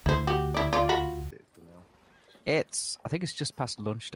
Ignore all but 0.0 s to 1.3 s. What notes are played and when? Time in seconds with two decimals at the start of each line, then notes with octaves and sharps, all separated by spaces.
0.06 D2 E4 C5
0.27 F#4 G4
0.54 E4 D5
0.73 F4 D5
0.89 F4 F#4 B5